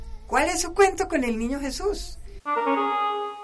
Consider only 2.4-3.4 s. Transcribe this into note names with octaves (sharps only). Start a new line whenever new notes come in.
D4
A#4
C#4
G#4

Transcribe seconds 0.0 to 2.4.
¿cuál es su cuento con el niño Jesús?